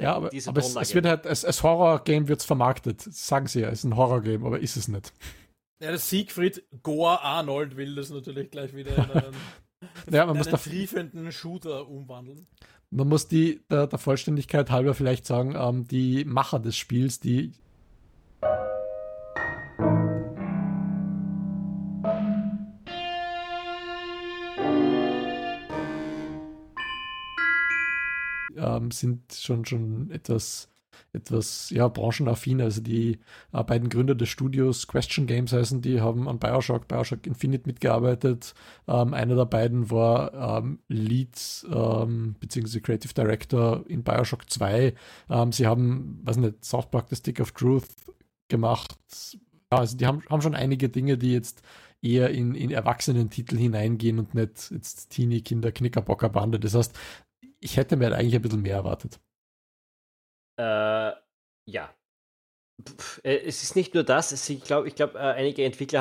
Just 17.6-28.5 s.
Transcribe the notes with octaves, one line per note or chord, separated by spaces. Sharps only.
C5 C#5 D#5 F#5
A#6
A2 E3 D#4
G2 E3
G#3
F4
B2 D3 G4
D2 D#3 D#4 D5
C6 A6 D7 D#7 F#7
F6 G#6 B6
D7 D#7